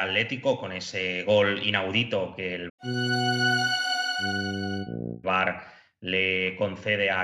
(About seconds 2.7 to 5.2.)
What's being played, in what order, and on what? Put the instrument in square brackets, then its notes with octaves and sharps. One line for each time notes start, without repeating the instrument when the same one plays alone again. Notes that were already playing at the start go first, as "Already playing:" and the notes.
[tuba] B2 [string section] F#5 F#6
[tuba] G2
A#1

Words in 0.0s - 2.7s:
Atlético, con ese gol inaudito que el